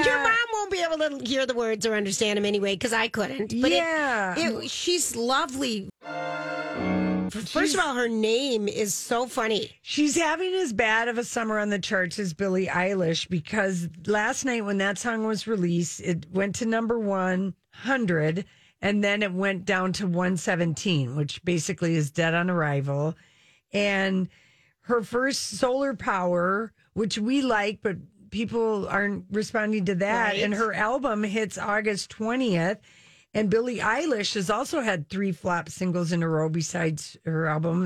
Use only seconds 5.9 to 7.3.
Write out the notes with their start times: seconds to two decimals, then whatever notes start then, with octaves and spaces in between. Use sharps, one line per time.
6.05 D#3 D4 D#4 C5 F5 A5
6.74 B1 F#2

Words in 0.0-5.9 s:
Your mom won't be able to hear the words or understand them anyway because I couldn't. But Yeah. it, she's lovely.